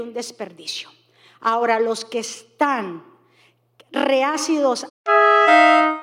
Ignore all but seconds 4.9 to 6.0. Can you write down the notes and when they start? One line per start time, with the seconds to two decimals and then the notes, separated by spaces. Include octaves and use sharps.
5.08 G#4 E5
5.47 D#4 F5